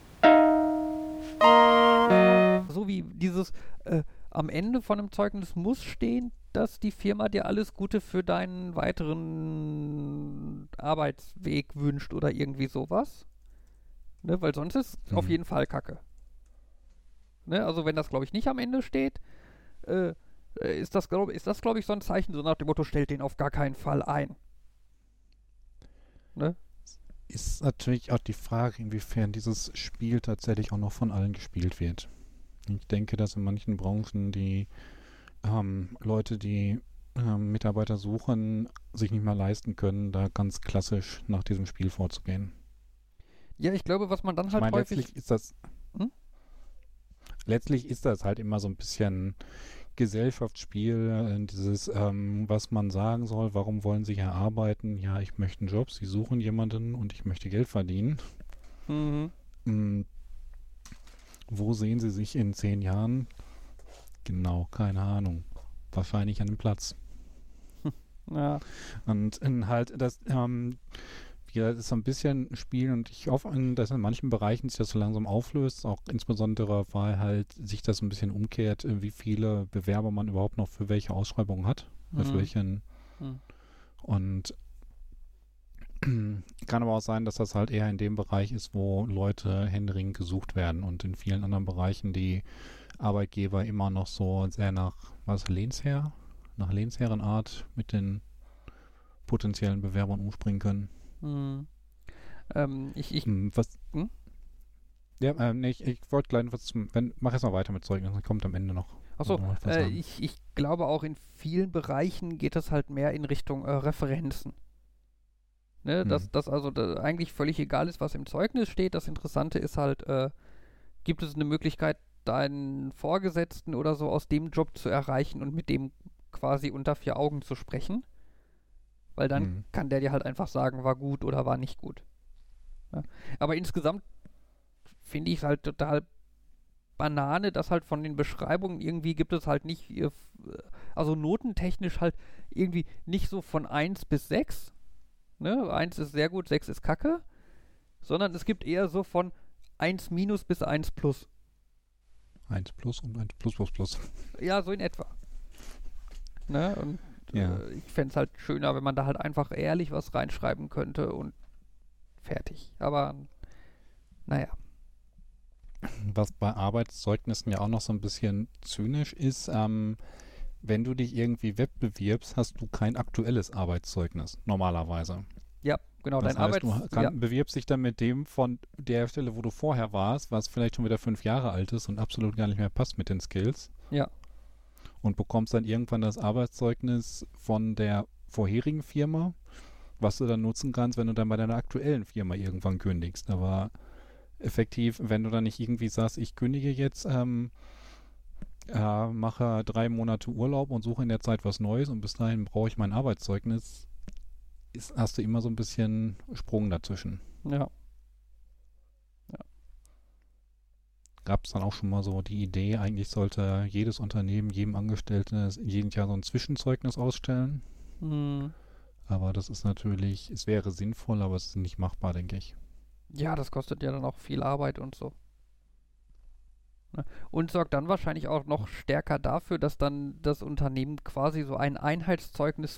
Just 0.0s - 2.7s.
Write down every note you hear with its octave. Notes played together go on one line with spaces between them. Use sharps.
D#4 E5 F5
A#3 D#5 A#5 C6
F#3 D#5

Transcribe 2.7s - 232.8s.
so wie dieses, äh, am Ende von einem Zeugnis muss stehen, dass die Firma dir alles Gute für deinen weiteren Arbeitsweg wünscht oder irgendwie sowas. Ne? Weil sonst ist Mhm. auf jeden Fall Kacke. Ne? Also wenn das, glaube ich, nicht am Ende steht, äh, äh, ist das, glaube glaube ich, so ein Zeichen, so nach dem Motto, stellt den auf gar keinen Fall ein. Ne? Ist natürlich auch die Frage, inwiefern dieses Spiel tatsächlich auch noch von allen gespielt wird. Ich denke, dass in manchen Branchen die ähm, Leute, die ähm, Mitarbeiter suchen, sich nicht mehr leisten können, da ganz klassisch nach diesem Spiel vorzugehen. Ja, ich glaube, was man dann Ich halt meine, häufig. letztlich ist das Hm? letztlich ist das halt immer so ein bisschen Gesellschaftsspiel, äh, dieses, ähm, was man sagen soll, warum wollen sie hier arbeiten? Ja, ich möchte einen Job, sie suchen jemanden und ich möchte Geld verdienen. Mhm. Hm, wo sehen sie sich in zehn Jahren? Genau, keine Ahnung. Wahrscheinlich an dem Platz. Ja. Und in halt das, ähm, ja, das ist so ein bisschen ein Spiel und ich hoffe, dass in manchen Bereichen sich das so langsam auflöst, auch insbesondere, weil halt sich das ein bisschen umkehrt, äh, wie viele Bewerber man überhaupt noch für welche Ausschreibungen hat, äh, für Mhm. welchen Mhm. und kann aber auch sein, dass das halt eher in dem Bereich ist, wo Leute händeringend gesucht werden und in vielen anderen Bereichen die Arbeitgeber immer noch so sehr nach, was, Lehnsherr? Nach Lehnsherrenart mit den potenziellen Bewerbern umspringen können. Mhm. Ähm, ich, ich, Hm, was? Hm? Ja, ähm, nee, ich, ich wollte gleich was zum, wenn, mach erst mal weiter mit Zeugnissen, dann kommt am Ende noch. achso, äh, ich, ich glaube auch in vielen Bereichen geht es halt mehr in Richtung äh, Referenzen. Ne, Hm. dass das also da eigentlich völlig egal ist, was im Zeugnis steht. Das Interessante ist halt, äh, gibt es eine Möglichkeit, deinen Vorgesetzten oder so aus dem Job zu erreichen und mit dem quasi unter vier Augen zu sprechen? Weil dann Hm. kann der dir halt einfach sagen, war gut oder war nicht gut. Ja. Aber insgesamt finde ich es halt total Banane, dass halt von den Beschreibungen irgendwie gibt es halt nicht, äh, f- also notentechnisch halt irgendwie nicht so von 1 bis 6. Ne? 1 ist sehr gut, 6 ist kacke. Sondern es gibt eher so von 1 minus bis 1 plus. 1 plus und 1 plus plus plus. Ja, so in etwa. Ne? Und Ja. äh, ich fände es halt schöner, wenn man da halt einfach ehrlich was reinschreiben könnte und fertig. Aber naja. Was bei Arbeitszeugnissen ja auch noch so ein bisschen zynisch ist, ähm, wenn du dich irgendwie webbewirbst, hast du kein aktuelles Arbeitszeugnis, normalerweise. Ja, genau, das dein heißt, Arbeits... du kann, ja, bewirbst dich dann mit dem von der Stelle, wo du vorher warst, was vielleicht schon wieder fünf Jahre alt ist und absolut gar nicht mehr passt mit den Skills. ja, Und bekommst dann irgendwann das Arbeitszeugnis von der vorherigen Firma, was du dann nutzen kannst, wenn du dann bei deiner aktuellen Firma irgendwann kündigst. Aber effektiv, wenn du dann nicht irgendwie sagst, ich kündige jetzt, ähm, äh, mache drei Monate Urlaub und suche in der Zeit was Neues und bis dahin brauche ich mein Arbeitszeugnis, ist, hast du immer so ein bisschen Sprung dazwischen. ja. Gab es dann auch schon mal so die Idee, eigentlich sollte jedes Unternehmen jedem Angestellten jedes Jahr so ein Zwischenzeugnis ausstellen. Hm. Aber das ist natürlich, es wäre sinnvoll, aber es ist nicht machbar, denke ich. Ja, das kostet ja dann auch viel Arbeit und so. Ne? Und sorgt dann wahrscheinlich auch noch stärker dafür, dass dann das Unternehmen quasi so ein Einheitszeugnis